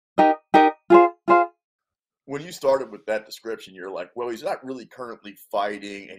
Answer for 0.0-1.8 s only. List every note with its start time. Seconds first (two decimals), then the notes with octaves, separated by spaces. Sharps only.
0.18 D#4 G4 A#4 D#5
0.54 D#4 G4 A#4 D#5
0.90 F4 G#4 C5 F5
1.28 F4 G#4 C5 F5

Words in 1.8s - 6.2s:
When you started with that description, you're like, well, he's not really currently fighting and